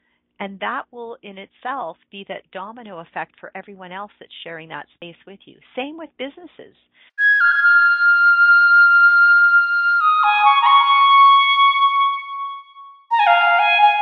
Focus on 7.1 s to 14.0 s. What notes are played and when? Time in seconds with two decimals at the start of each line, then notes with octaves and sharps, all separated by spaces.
7.18 G#6
7.40 F6
7.51 G#6
7.63 F6
10.00 D#6
10.23 G#5
10.45 C#6
10.61 A#5
10.66 C#6
13.11 A#5
13.19 G#5
13.26 F5
13.59 G#5
13.82 G#5